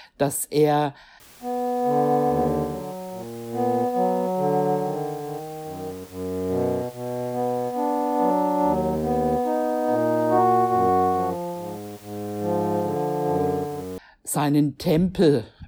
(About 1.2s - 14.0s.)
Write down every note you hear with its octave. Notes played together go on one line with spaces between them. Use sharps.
B3
D3
D#2
F#3
A#2
B3
F#3
D3
D#3
D#3
F#2
F#2
B2
B2
B3
D4
F#3
D#2
B3
D#4
A#2
F#4
F#2
F3
G#2
G#2
F3
D3
F#2
F#2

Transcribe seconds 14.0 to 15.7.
seinen Tempel